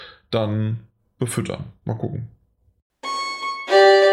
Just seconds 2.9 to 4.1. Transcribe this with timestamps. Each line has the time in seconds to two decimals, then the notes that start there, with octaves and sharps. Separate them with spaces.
3.04 C#6
3.67 G4 D5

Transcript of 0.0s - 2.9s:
dann befüttern. Mal gucken.